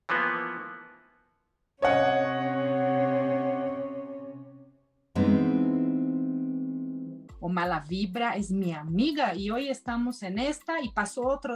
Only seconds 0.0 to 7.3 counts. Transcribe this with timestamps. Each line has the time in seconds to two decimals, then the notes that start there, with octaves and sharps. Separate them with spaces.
0.09 E3 F3 A#3 B3
1.82 C3 C#4 C#5 D#5 F#5
5.15 E3 G#3 B3 C4 D#4 E4